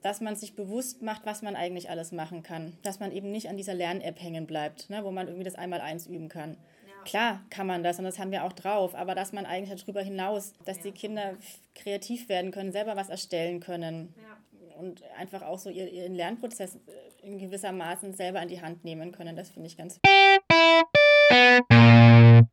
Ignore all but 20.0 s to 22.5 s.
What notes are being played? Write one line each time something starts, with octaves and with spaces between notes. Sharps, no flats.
G4
E4
D5
B3
A#2